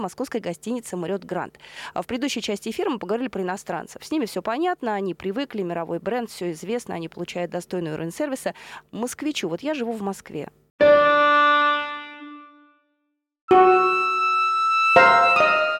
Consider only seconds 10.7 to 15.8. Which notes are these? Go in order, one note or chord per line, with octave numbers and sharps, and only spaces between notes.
D4 D5
F#4 E6
C5 F5 A#5
D#5 D#6 F6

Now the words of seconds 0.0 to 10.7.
московской гостиницы «Марриott Гранд». А в предыдущей части эфира мы поговорили про иностранцев. С ними все понятно, они привыкли, мировой бренд, все известно, они получают достойный уровень сервиса. Москвичу, вот я живу в Москве,